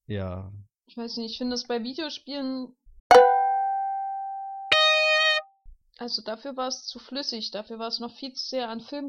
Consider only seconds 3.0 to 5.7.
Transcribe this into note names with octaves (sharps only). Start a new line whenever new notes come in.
B4 F#5 G5
D#5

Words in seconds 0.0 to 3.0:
ja Ich weiß nicht, ich finde es bei Videospielen,